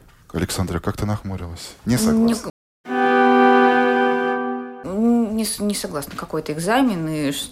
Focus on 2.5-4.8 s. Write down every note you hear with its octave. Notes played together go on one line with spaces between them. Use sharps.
B3 G4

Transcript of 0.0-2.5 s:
Александра, как ты нахмурилась? Не согласна?